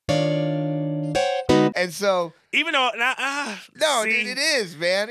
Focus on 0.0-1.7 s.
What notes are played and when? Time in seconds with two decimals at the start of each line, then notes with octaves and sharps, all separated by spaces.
0.09 D#3 D4 F4 C#5 D5 F5
1.15 C5 C#5 F#5 G5
1.49 D3 G#3 B3 D#4 F#4 B4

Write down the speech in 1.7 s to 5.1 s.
and so, Even though, nah, ah, no, see, dude, it is, man.